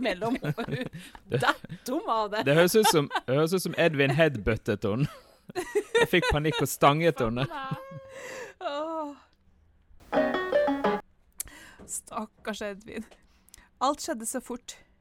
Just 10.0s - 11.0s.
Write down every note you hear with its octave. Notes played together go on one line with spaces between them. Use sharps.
E3 B3 C#4 G4 D#5
F#4
C5 D5
C#4
E3 G3 G#3 G#4 B5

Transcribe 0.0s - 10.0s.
imellom, og hun datt om av det. Det høres ut som, høres ut som Edvin headbuttet henne. Jeg fikk panikk og stanget henne. Åh.